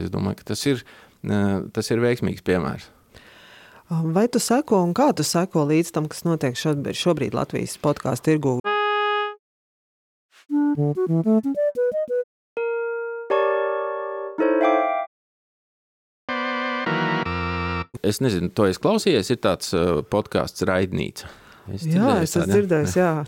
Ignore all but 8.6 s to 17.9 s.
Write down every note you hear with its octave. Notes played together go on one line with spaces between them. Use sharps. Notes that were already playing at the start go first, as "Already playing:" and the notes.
G#4
D4
D3
F#4
E3
A3
C#4
D5
B4
D#5
B4
A#4
G4 A#4 C#5 D5 A5 C#6
D#4 E4 A4 C5 C#5
E5 F5 G5 D6
B3 C5 D5
D#3 E3 F#3 A#3 A#4 B4
F2 A#4 D6 E6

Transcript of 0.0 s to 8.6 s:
Es domāju, ka tas ir, tas ir veiksmīgs piemērs. Vai tu seko un kā tu seko līdz tam, kas notiek šobrīd, Latvijas podkāstu tirgū?